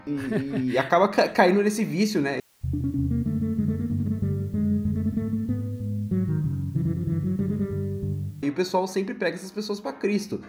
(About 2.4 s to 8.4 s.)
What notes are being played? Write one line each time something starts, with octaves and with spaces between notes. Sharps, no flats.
E2 C3
D4
C#4
E2 C3 C#4
A#3
F#2 D3 A3
A3
F#2 D3 G#3
A3
A#3
G2 D3 A#3
A#3
G#3
A3
G2 D3 G3
F#2 D3 G#3
F#2 D3 G#3
A3
A3
A#3
G#2 A3
A3
G#2 B3
G#2
G#2 F#3
D#3
F#2 C#3
F#2 C#3 E3
E3
F3
G2 D3 E3
F#3
G2 D3 G3
G#3
G3
G2 D3
G2 D3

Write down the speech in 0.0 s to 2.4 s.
E, e acaba ca- caindo nesse vício, né?